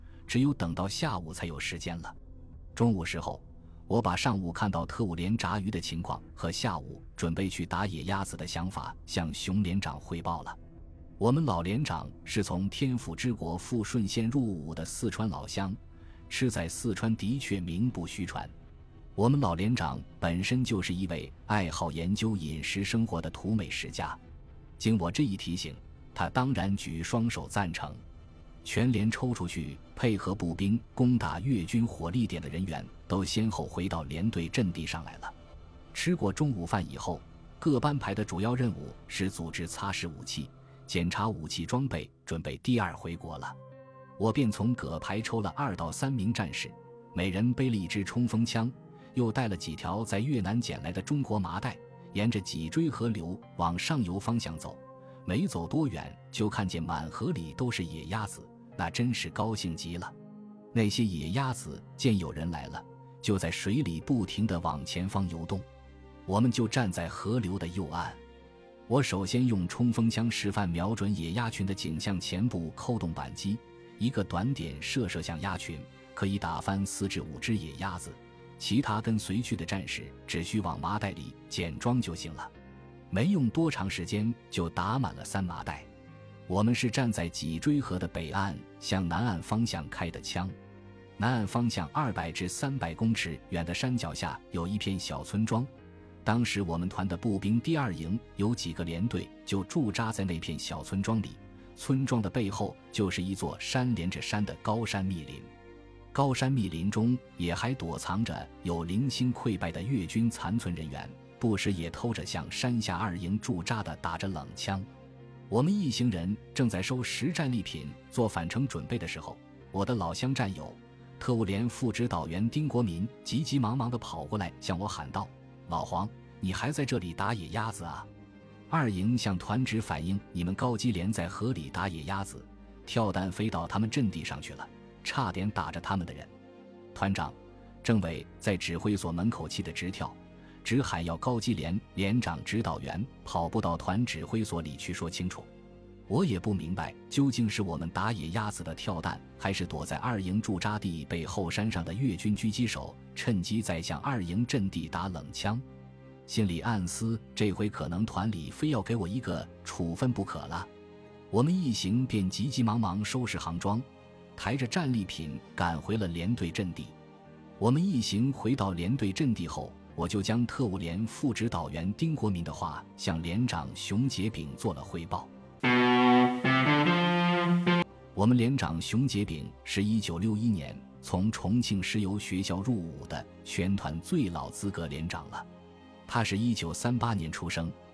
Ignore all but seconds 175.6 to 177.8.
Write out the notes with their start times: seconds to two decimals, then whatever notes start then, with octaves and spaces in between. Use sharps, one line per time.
175.64 B2
176.45 C3
176.66 D3
176.86 F3
177.67 F3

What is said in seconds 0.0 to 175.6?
只有等到下午才有时间了。中午时候，我把上午看到特务连炸鱼的情况和下午准备去打野鸭子的想法向熊连长汇报了。我们老连长是从天府之国富顺县入伍的四川老乡，吃在四川的确名不虚传。我们老连长本身就是一位爱好研究饮食生活的土美食家，经我这一提醒。他当然举双手赞成，全连抽出去配合步兵攻打越军火力点的人员都先后回到连队阵地上来了。吃过中午饭以后，各班排的主要任务是组织擦拭武器、检查武器装备，准备第二回国了。我便从葛排抽了二到三名战士，每人背了一支冲锋枪，又带了几条在越南捡来的中国麻袋，沿着脊椎河流往上游方向走。没走多远，就看见满河里都是野鸭子，那真是高兴极了。那些野鸭子见有人来了，就在水里不停地往前方游动。我们就站在河流的右岸。我首先用冲锋枪示范瞄准野鸭群的颈项前部，扣动扳机，一个短点射射向鸭群，可以打翻四至五只野鸭子。其他跟随去的战士只需往麻袋里捡装就行了。没用多长时间就打满了三麻袋。我们是站在脊椎河的北岸，向南岸方向开的枪。南岸方向二百至三百公尺远的山脚下有一片小村庄。当时我们团的步兵第二营有几个连队就驻扎在那片小村庄里。村庄的背后就是一座山连着山的高山密林。高山密林中也还躲藏着有零星溃败的越军残存人员。不时也偷着向山下二营驻扎的打着冷枪。我们一行人正在收实战利品、做返程准备的时候，我的老乡战友、特务连副指导员丁国民急急忙忙地跑过来向我喊道：“老黄，你还在这里打野鸭子啊？”二营向团指反映，你们高级连在河里打野鸭子，跳弹飞到他们阵地上去了，差点打着他们的人。团长、政委在指挥所门口气得直跳。只喊要高级连连长、指导员跑步到团指挥所里去说清楚。我也不明白，究竟是我们打野鸭子的跳弹，还是躲在二营驻扎地被后山上的越军狙击手趁机在向二营阵地打冷枪。心里暗思：这回可能团里非要给我一个处分不可了。我们一行便急急忙忙收拾行装，抬着战利品赶回了连队阵地。我们一行回到连队阵地后，我就将特务连副指导员丁国民的话向连长熊杰炳做了汇报。